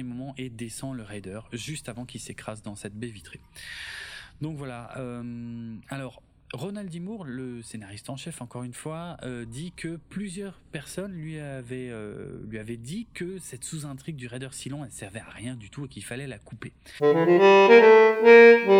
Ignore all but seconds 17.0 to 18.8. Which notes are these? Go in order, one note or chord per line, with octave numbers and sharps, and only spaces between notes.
D3
E3
F3
G3
A#3
A3
A#3
G3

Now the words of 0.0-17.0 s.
moment et descend le Raider juste avant qu'il s'écrase dans cette baie vitrée. Donc voilà. Euh, alors Ronald D. Moore, le scénariste en chef, encore une fois, euh, dit que plusieurs personnes lui avaient euh, lui avaient dit que cette sous-intrigue du Raider Silon elle servait à rien du tout et qu'il fallait la couper.